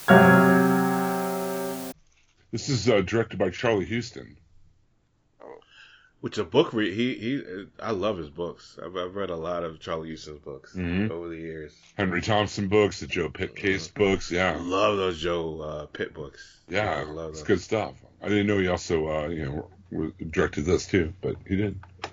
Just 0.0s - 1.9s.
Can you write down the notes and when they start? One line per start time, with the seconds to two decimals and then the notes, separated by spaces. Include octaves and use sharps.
0.08 C3 F#3 F6 G#6